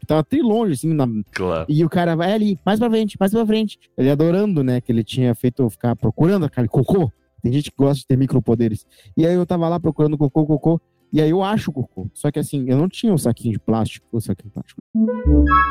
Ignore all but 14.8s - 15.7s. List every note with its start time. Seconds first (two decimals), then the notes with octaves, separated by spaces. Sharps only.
14.95 A3
15.07 B4
15.25 C#2 D3
15.46 C#6 E6 G#6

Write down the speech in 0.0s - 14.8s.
Que tava até longe, assim. Na... Claro. E o cara vai ali, mais pra frente, mais pra frente. Ele adorando, né? Que ele tinha feito eu ficar procurando aquele cocô. Tem gente que gosta de ter micropoderes. E aí eu tava lá procurando cocô, cocô. E aí eu acho o cocô. Só que assim, eu não tinha um saquinho de plástico, o saquinho de plástico.